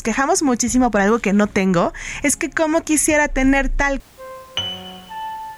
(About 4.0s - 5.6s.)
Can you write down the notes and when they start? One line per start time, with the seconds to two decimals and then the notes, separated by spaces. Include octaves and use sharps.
4.19 C5
4.57 F#3 F#7
5.10 A5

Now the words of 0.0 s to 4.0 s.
quejamos muchísimo por algo que no tengo, es que como quisiera tener tal